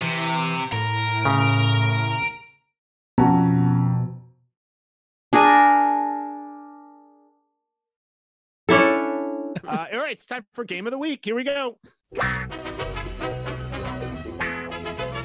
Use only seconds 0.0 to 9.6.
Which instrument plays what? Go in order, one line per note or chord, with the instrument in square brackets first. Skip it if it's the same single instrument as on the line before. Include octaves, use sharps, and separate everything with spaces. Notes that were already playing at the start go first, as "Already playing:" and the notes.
[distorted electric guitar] C3 [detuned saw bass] E3
[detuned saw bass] A2 [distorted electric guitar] A#4
[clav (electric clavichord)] C#3
[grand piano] F2 A5 A#5 [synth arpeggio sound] B2 [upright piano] C#4 F#4
[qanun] D4 G#4 A#4 G#5
[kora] C#4 D4 E4 A4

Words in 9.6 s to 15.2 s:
uh, all right, it's time for game of the week. Here we go.